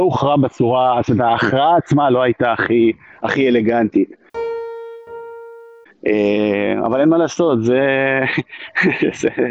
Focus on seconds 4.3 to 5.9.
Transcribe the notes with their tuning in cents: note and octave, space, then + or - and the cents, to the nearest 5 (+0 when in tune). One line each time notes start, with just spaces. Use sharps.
A#4 -20
A#4 -10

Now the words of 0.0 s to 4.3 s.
הוכרע בצורה, זאת אומרת, ההכרעה עצמה לא הייתה הכי, הכי אלגנטית.